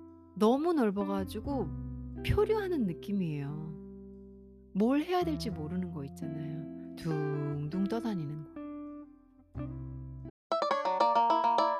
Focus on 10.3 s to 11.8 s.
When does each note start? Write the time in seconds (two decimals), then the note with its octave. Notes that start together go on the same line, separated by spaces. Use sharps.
10.52 E5
10.62 D5
10.71 D4 C#5
10.85 F#3
11.00 A#3 D5
11.15 A#3
11.30 E4
11.44 A#3
11.58 E4 D5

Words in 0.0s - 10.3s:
너무 넓어 가지고 표류하는 느낌이에요. 뭘 해야 될지 모르는 거 있잖아요. 둥둥 떠다니는 거.